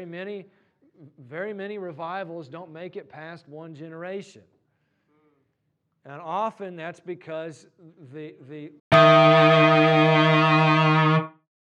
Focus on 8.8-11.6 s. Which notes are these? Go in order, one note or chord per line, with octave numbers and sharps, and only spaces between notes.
D#3 E5 D#6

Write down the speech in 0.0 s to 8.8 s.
many, very many revivals don't make it past one generation. And often that's because the, the